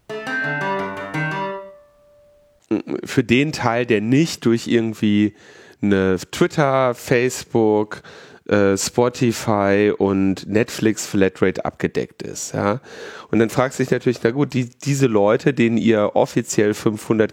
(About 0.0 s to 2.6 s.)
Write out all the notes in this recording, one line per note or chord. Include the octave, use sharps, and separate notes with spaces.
A3
C4
D3
G3
G2
G2
D#3
G3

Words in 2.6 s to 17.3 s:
für den Teil, der nicht durch irgendwie eine Twitter, Facebook, äh, Spotify und Netflix Flatrate abgedeckt ist. Ja? Und dann fragst du dich natürlich, na gut, die, diese Leute, denen ihr offiziell 500